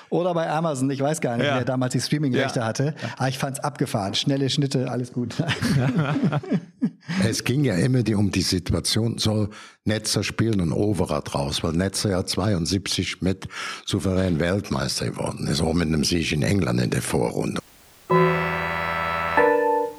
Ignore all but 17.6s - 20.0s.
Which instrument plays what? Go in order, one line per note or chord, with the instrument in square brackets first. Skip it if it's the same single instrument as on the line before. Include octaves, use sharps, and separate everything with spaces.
[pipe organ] E2 G2 E5 [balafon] E3 F#4
[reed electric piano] D4 A#4 B4 [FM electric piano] A5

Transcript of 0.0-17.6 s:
oder bei Amazon. Ich weiß gar nicht, ja. wer damals die Streaming-Rechte ja. hatte. Aber ich fand's abgefahren. Schnelle Schnitte, alles gut. es ging ja immer um die Situation, soll Netzer spielen und Overath raus, weil Netzer ja 72 mit souverän Weltmeister geworden ist, auch mit einem Sieg in England in der Vorrunde.